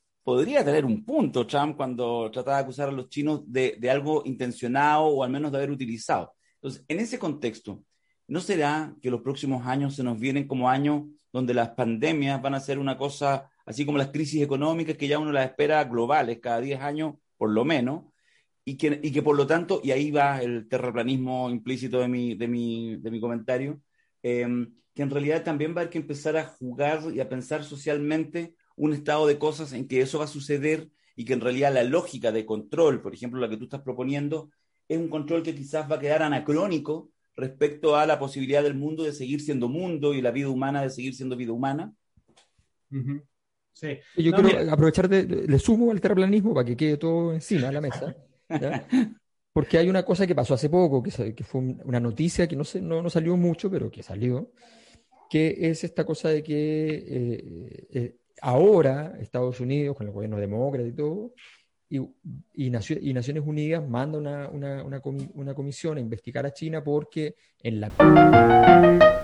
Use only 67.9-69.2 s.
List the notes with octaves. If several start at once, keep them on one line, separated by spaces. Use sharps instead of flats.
D#3 F#3 D5
F5
A#2 F5
F#5
F#5
F3 F5
D#5
D#5